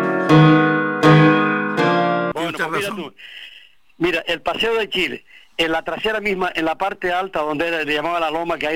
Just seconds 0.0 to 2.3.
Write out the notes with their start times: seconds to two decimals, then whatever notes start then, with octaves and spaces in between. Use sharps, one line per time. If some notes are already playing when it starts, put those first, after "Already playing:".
Already playing: D3 F#3 A#3 C#4 E4
0.29 D#3 G#3 B3
1.03 D#3 G#3 B3
1.77 C#3 F3 A#3 D4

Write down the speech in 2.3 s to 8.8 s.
Pues mira, mira, el Paseo de Chile en la trasera misma, en la parte alta donde le llamaba la loma, que hay